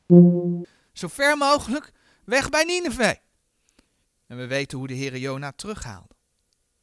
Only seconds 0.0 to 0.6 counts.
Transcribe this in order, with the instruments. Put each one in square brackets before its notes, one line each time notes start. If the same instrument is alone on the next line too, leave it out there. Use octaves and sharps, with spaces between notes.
[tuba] F3